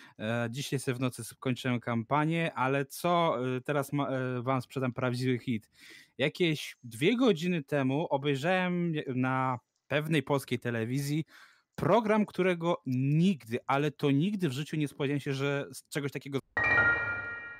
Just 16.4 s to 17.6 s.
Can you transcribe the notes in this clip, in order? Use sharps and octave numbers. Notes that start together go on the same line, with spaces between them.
A#6
D7
A#6
F6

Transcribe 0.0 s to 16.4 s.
E, Dzisiaj sobie w nocy skończyłem kampanię, ale co e, teraz wam sprzedam prawdziwy hit. Jakieś dwie godziny temu obejrzałem na pewnej polskiej telewizji program, którego nigdy, ale to nigdy w życiu nie spodziewałem się, że z czegoś takiego